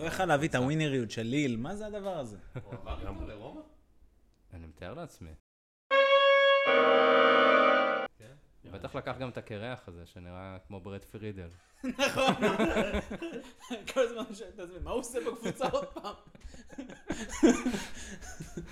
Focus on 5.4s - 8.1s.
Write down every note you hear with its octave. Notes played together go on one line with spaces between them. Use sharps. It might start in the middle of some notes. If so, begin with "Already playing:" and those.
C#5
A2 D#3 B3 C4 D5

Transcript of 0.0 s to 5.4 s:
לא יכל להביא את הווינריות של ליל, מה זה הדבר הזה? הוא עבר איתו לרומא? אני מתאר לעצמי.